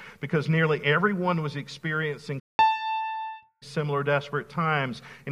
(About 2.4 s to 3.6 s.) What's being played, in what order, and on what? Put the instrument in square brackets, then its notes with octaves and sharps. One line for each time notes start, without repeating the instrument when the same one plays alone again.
[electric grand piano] A5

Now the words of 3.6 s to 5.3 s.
similar desperate times. And